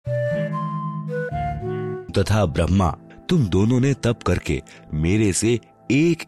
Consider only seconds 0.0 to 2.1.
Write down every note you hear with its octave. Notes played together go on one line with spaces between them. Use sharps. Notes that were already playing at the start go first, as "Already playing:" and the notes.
B2 D5
D#3 E3 G#3
C6
B4
A1 D2 D3 F5
A2 D#3 F#4